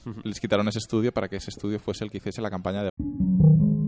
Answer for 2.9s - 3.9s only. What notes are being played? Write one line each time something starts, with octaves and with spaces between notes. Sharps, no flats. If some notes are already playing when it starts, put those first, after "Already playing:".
C#4
F#3
D#3
G#3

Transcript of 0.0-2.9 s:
les quitaron ese estudio para que ese estudio fuese el que hiciese la campaña de